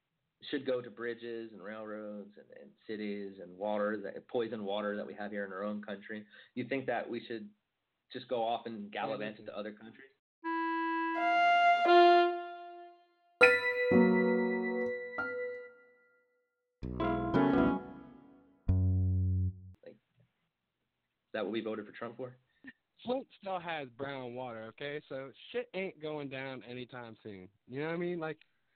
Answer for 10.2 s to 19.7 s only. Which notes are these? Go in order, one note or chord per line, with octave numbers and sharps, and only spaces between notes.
E4
F5
F4 F5
B4 F6 A6 B6 D#7
F#3 A#3
F6
B1
G#3 E4 G#4 F5 C6
C#3 F#3 A3 B3 C#4 A#4 B5
A1 D2 F#3 G3 B3 E4 F#4
F#2